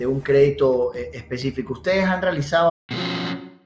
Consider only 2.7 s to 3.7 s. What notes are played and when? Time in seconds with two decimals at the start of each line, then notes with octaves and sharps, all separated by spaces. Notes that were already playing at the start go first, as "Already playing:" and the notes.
2.91 B2
2.93 G#3
2.96 F3
2.99 F#3
3.01 C#4